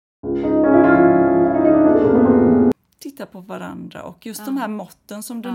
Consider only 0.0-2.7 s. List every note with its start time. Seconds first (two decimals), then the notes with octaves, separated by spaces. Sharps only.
0.23 C#2
0.43 C#3 D#4
0.64 C#3 C#4
0.74 E4
0.83 F3 F4
0.94 F4
1.04 C#2
1.24 F3
1.44 F3 E4
1.54 D#4
1.64 C#3 D#4
1.74 D4
1.84 E2 D4
1.95 A3
2.04 C3 A#3
2.15 B3
2.25 E2 C4
2.45 E2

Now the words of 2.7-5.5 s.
titta på varandra. Och just ja. de här måtten som du ja.